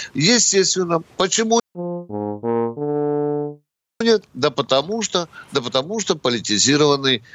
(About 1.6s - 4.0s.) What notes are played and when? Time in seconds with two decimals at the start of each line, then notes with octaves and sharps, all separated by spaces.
1.76 F3
2.09 G#2
2.43 A#2
2.77 D3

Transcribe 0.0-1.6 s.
Естественно, почему